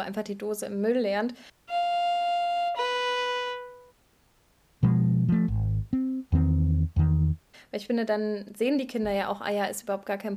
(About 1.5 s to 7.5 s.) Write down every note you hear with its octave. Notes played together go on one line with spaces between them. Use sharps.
F5
B4
B2 F3 G#3
F3 A3
G#1
C4
E2 D#3 C4
E2 D#3